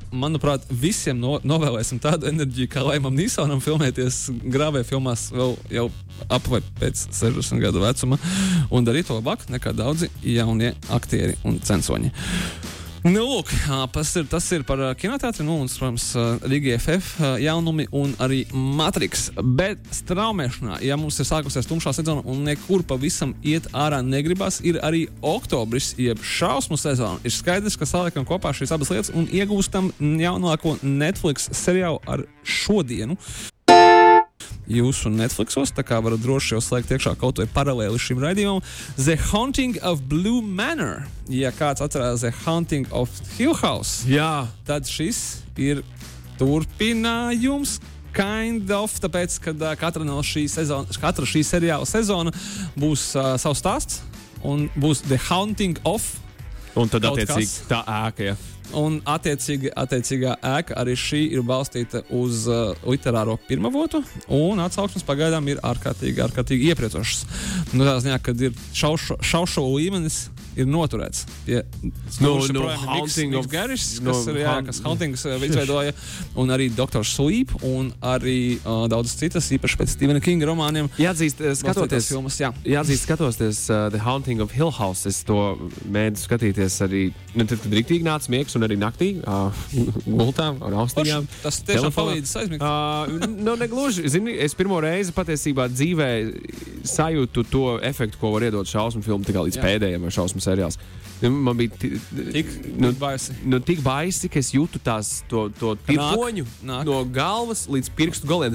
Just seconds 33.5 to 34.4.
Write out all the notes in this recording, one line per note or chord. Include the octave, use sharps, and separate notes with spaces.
F4 A4